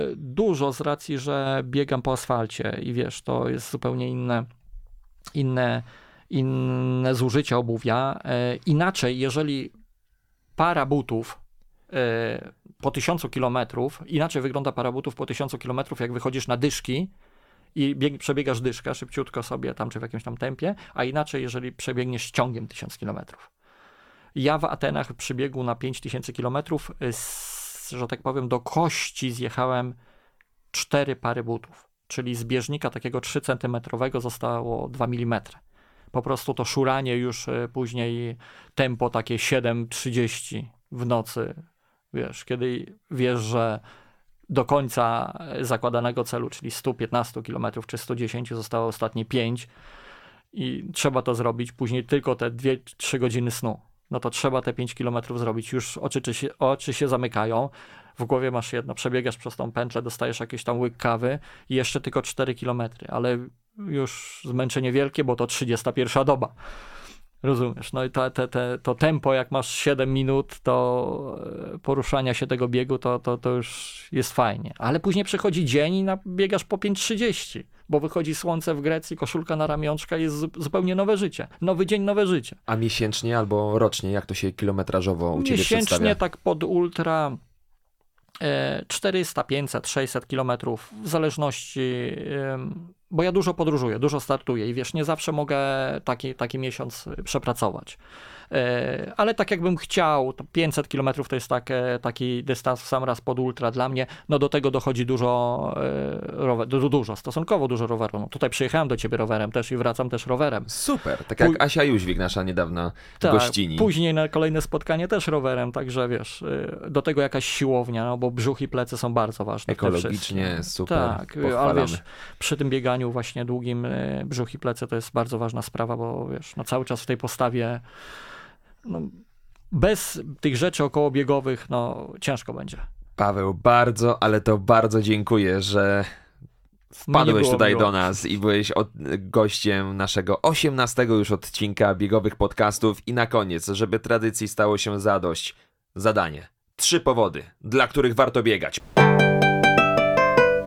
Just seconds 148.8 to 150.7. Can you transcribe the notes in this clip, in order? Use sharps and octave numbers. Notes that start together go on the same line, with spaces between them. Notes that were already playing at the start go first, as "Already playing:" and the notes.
G2 D3 G3 G5
G5
G5
G5
E5
D5
C5
B4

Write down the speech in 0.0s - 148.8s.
Dużo z racji, że biegam po asfalcie i wiesz, to jest zupełnie inne, inne, inne zużycie obuwia. E, Inaczej, jeżeli para butów e, po tysiącu kilometrów, inaczej wygląda para butów po tysiącu kilometrów, jak wychodzisz na dyszki i bieg, przebiegasz dyszkę szybciutko sobie tam, czy w jakimś tam tempie, a inaczej, jeżeli przebiegniesz ciągiem tysiąc kilometrów. Ja w Atenach przy biegu na 5000 kilometrów, y, że tak powiem, do kości zjechałem cztery pary butów. czyli z bieżnika takiego 3 cm zostało 2 mm. Po prostu to szuranie już e, później tempo takie 7.30 w nocy, wiesz, kiedy wiesz, że do końca zakładanego celu, czyli 115 km czy 110 zostało ostatnie 5 i trzeba to zrobić, później tylko te 2-3 godziny snu. No to trzeba te 5 km zrobić, już oczy się, oczy się zamykają, w głowie masz jedno, przebiegasz przez tą pętlę, dostajesz jakiś tam łyk kawy i jeszcze tylko 4 km, ale już zmęczenie wielkie, bo to 31 doba. Rozumiesz? No i te, te, te, to tempo, jak masz 7 minut, to e, poruszania się tego biegu, to, to, to już jest fajnie. Ale później przychodzi dzień i biegasz po 5.30, bo wychodzi słońce w Grecji, koszulka na ramionczka, jest zupełnie nowe życie. Nowy dzień, nowe życie. A miesięcznie albo rocznie, jak to się kilometrażowo u Ciebie Miesięcznie przedstawia? tak pod ultra 400, 500, 600 kilometrów, w zależności, bo ja dużo podróżuję, dużo startuję i wiesz, nie zawsze mogę taki, taki miesiąc przepracować. E, ale tak jakbym chciał, to 500 km to jest tak, taki dystans w sam raz pod ultra dla mnie. No do tego dochodzi dużo e, rower, dużo, stosunkowo dużo roweru. No tutaj przyjechałem do ciebie rowerem też i wracam też rowerem. Super, tak jak Pój... Asia Jóźwik, nasza niedawna tak, gościni. Później na kolejne spotkanie też rowerem, także wiesz, e, do tego jakaś siłownia, no bo brzuch i plecy są bardzo ważne. Ekologicznie, super, Tak, ale wiesz, przy tym bieganiu właśnie długim brzuch i plecy to jest bardzo ważna sprawa, bo wiesz, no cały czas w tej postawie no, bez tych rzeczy okołobiegowych, no ciężko będzie. Paweł, bardzo, ale to bardzo dziękuję, że wpadłeś tutaj do nas i byłeś od, gościem naszego 18 już odcinka biegowych podcastów i na koniec, żeby tradycji stało się zadość, zadanie. Trzy powody, dla których warto biegać.